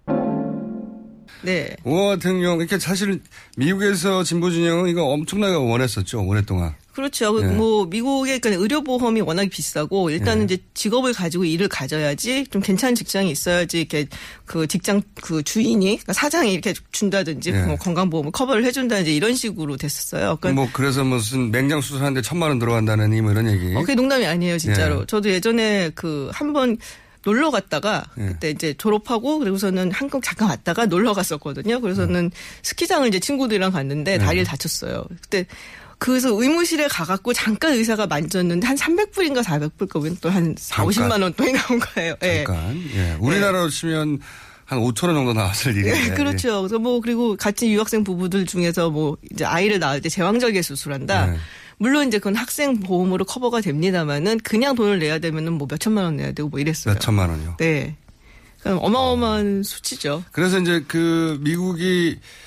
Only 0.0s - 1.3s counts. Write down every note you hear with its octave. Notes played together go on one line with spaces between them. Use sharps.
D#3 G3 A3 C4 C#4 F4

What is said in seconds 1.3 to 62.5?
네. 오바마 같은 경우, 이렇게 사실 미국에서 진보 진영은 이거 엄청나게 원했었죠, 오랫동안. 그렇죠. 예. 뭐 미국의 그 의료 보험이 워낙 비싸고 일단은 예. 이제 직업을 가지고 일을 가져야지 좀 괜찮은 직장이 있어야지 이렇게 그 직장 그 주인이 그러니까 사장이 이렇게 준다든지 예. 뭐 건강보험을 커버를 해준다든지 이런 식으로 됐었어요. 그러니까 뭐 그래서 무슨 맹장 수술하는데 천만 원 들어간다느니 뭐 이런 얘기. 어, 그게 농담이 아니에요, 진짜로. 예. 저도 예전에 그 한번 놀러 갔다가 예. 그때 이제 졸업하고 그리고서는 한국 잠깐 왔다가 놀러 갔었거든요. 그래서는 스키장을 이제 친구들이랑 갔는데 예. 다리를 다쳤어요. 그때 그래서 의무실에 가갖고 잠깐 의사가 만졌는데 한 300불인가 400불 거면 또 한 4, 잠깐. 50만 원 돈이 나온 거예요. 예. 잠깐. 예. 우리나라로 치면 한 5천 원 정도 나왔을 일인데. 예, 그렇죠. 그래서 뭐 그리고 같이 유학생 부부들 중에서 뭐 이제 아이를 낳을 때 제왕절개 수술한다. 네. 물론 이제 그건 학생 보험으로 커버가 됩니다만은 그냥 돈을 내야 되면은 뭐 몇 천만 원 내야 되고 뭐 이랬어요. 몇 천만 원이요. 네. 그럼 어마어마한 수치죠. 그래서 이제 그 미국이